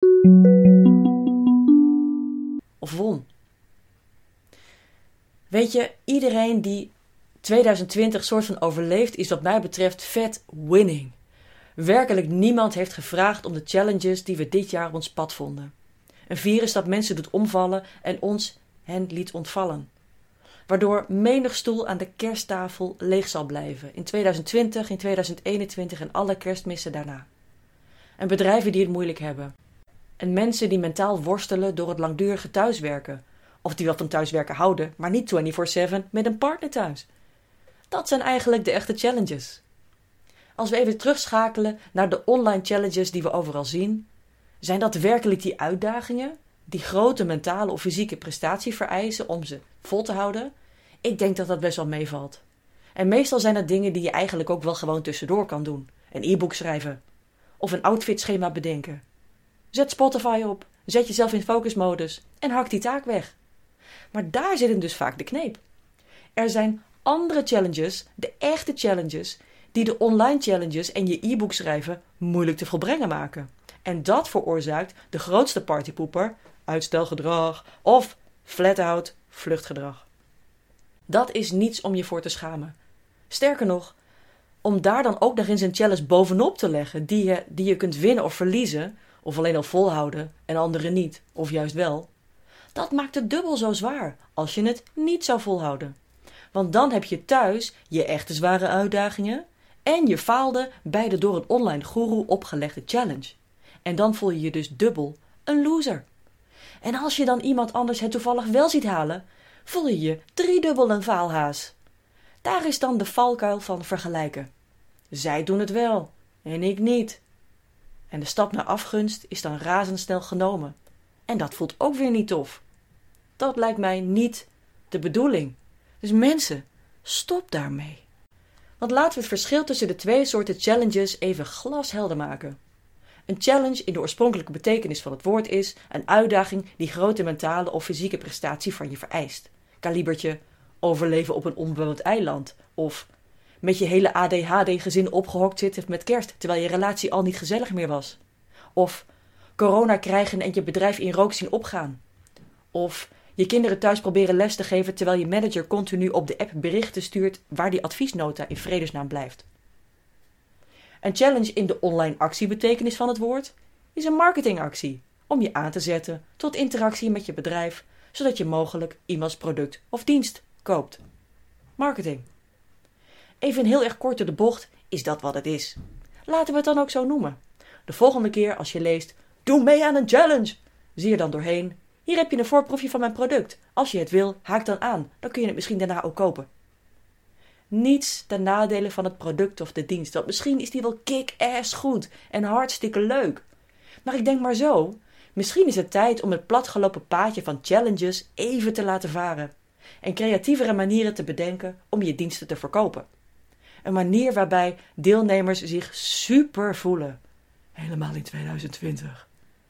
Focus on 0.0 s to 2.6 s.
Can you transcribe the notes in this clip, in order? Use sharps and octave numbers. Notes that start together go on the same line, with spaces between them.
F#4
F#3
B4
F#3
B3
B3
B3
B3
D4